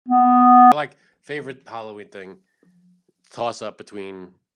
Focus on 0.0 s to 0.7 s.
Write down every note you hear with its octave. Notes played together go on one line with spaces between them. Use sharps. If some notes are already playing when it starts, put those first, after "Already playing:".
B3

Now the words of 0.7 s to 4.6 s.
like favorite Halloween thing. Toss up between